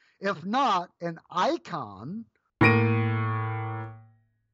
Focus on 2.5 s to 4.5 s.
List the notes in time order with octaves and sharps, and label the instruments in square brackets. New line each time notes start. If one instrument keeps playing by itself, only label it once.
[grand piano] A2 A#3 A#6 D7 D#7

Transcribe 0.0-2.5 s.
if not an icon